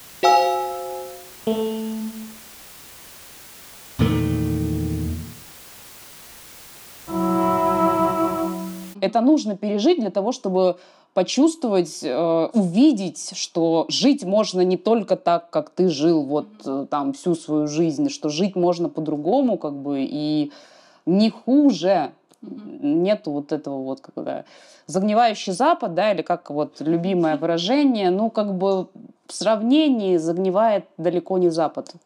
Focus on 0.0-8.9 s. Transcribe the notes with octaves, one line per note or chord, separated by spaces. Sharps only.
F#4 C5 F5 G#5 E6
A3
E2 A#2 D#3 A3
F#3 E4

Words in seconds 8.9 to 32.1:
Это нужно пережить для того, чтобы почувствовать, э, увидеть, что жить можно не только так, как ты жил вот э, там всю свою жизнь, что жить можно по-другому, как бы, и не хуже. Нету вот этого вот когда загнивающий Запад, да, или как вот любимое выражение, ну как бы в сравнении загнивает далеко не Запад.